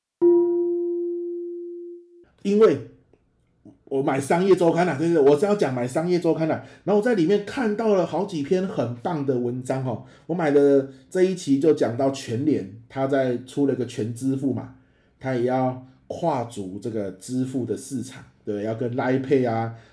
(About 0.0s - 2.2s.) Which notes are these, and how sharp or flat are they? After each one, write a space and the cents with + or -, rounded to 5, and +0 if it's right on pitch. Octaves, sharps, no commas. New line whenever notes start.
F4 -10